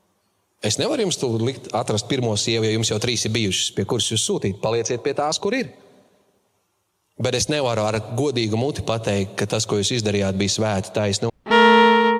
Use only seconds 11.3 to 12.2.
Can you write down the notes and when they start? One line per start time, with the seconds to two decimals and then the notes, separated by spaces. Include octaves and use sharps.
11.47 A3 A#4